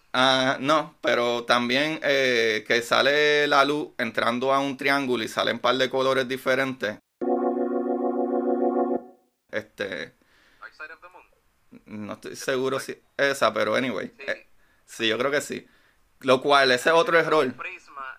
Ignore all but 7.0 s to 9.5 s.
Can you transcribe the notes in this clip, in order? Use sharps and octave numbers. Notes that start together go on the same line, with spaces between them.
B3 C#4 F4 F#4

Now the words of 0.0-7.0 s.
Ah, no, pero también eh, que sale la luz entrando a un triángulo y salen un par de colores diferentes.